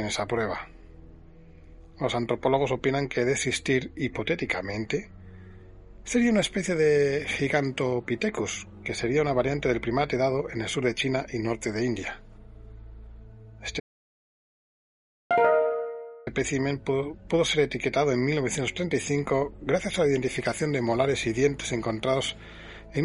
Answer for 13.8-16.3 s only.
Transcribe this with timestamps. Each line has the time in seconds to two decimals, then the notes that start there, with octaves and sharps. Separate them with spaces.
15.31 F5
15.38 A#4
15.44 D#5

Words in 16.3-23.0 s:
espécimen pudo, ser etiquetado en 1935 gracias a la identificación de molares y dientes encontrados en